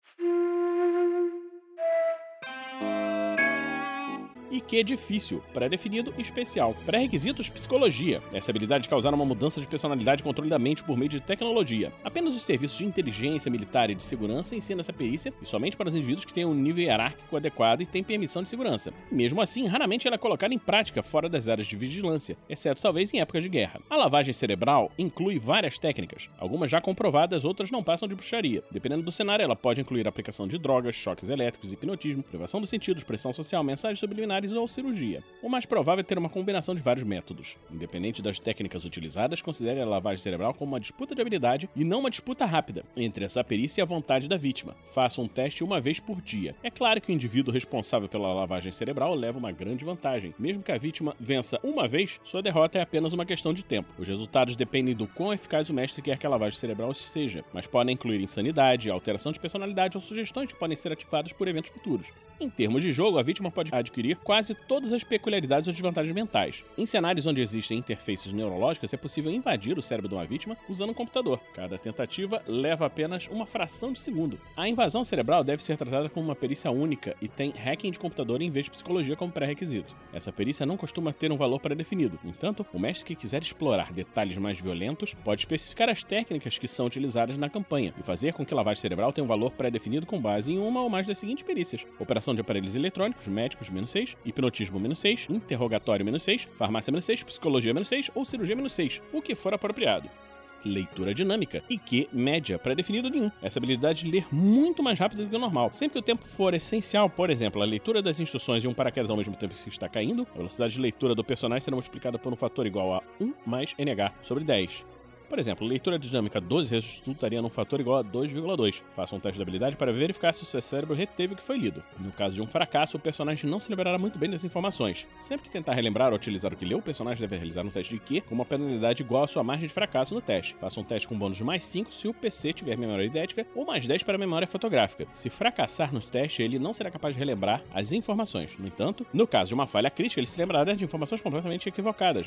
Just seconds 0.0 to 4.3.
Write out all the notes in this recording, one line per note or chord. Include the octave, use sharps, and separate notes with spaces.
F4
E5
C5 G5
G#2 E5
D#2 C#4 G#6 C#7
G5
G#1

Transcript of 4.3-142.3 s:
e que difícil, pré-definido e especial. Pré-requisitos psicologia. Essa habilidade de causar uma mudança de personalidade e controle da mente por meio de tecnologia. Apenas os serviços de inteligência militar e de segurança ensinam essa perícia e somente para os indivíduos que têm um nível hierárquico adequado e têm permissão de segurança. Mesmo assim, raramente ela é colocada em prática fora das áreas de vigilância, exceto talvez em épocas de guerra. A lavagem cerebral inclui várias técnicas, algumas já comprovadas, outras não passam de bruxaria. Dependendo do cenário, ela pode incluir aplicação de drogas, choques elétricos, hipnotismo, privação dos sentidos, pressão social, mensagens subliminares ou cirurgia. O mais provável é ter uma combinação de vários métodos. Independente das técnicas utilizadas, considere a lavagem cerebral como uma disputa de habilidade e não uma disputa rápida entre essa perícia e a vontade da vítima. Faça um teste uma vez por dia. É claro que o indivíduo responsável pela lavagem cerebral leva uma grande vantagem. Mesmo que a vítima vença uma vez, sua derrota é apenas uma questão de tempo. Os resultados dependem do quão eficaz o mestre quer que a lavagem cerebral seja, mas podem incluir insanidade, alteração de personalidade ou sugestões que podem ser ativadas por eventos futuros. Em termos de jogo, a vítima pode adquirir quase todas as peculiaridades ou desvantagens mentais. Em cenários onde existem interfaces neurológicas, é possível invadir o cérebro de uma vítima usando um computador. Cada tentativa leva apenas uma fração de segundo. A invasão cerebral deve ser tratada como uma perícia única e tem hacking de computador em vez de psicologia como pré-requisito. Essa perícia não costuma ter um valor pré-definido. No entanto, o mestre que quiser explorar detalhes mais violentos pode especificar as técnicas que são utilizadas na campanha e fazer com que lavagem cerebral tenha um valor pré-definido com base em uma ou mais das seguintes perícias: operação de aparelhos eletrônicos, médicos, menos 6, hipnotismo, menos 6, interrogatório, menos 6, farmácia, menos 6, psicologia, menos 6 ou cirurgia, menos 6, o que for apropriado leitura dinâmica e que média pré-definido nenhum. Essa habilidade de ler muito mais rápido do que o normal. Sempre que o tempo for essencial, por exemplo, a leitura das instruções e um paraquedas ao mesmo tempo que se está caindo, a velocidade de leitura do personagem será multiplicada por um fator igual a 1 mais NH sobre 10. Por exemplo, leitura dinâmica 12 resultaria num fator igual a 2,2. Faça um teste de habilidade para verificar se o seu cérebro reteve o que foi lido. No caso de um fracasso, o personagem não se lembrará muito bem das informações. Sempre que tentar relembrar ou utilizar o que leu, o personagem deve realizar um teste de Q com uma penalidade igual à sua margem de fracasso no teste. Faça um teste com bônus de mais 5 se o PC tiver memória idética ou mais 10 para memória fotográfica. Se fracassar no teste, ele não será capaz de relembrar as informações. No entanto, no caso de uma falha crítica, ele se lembrará de informações completamente equivocadas,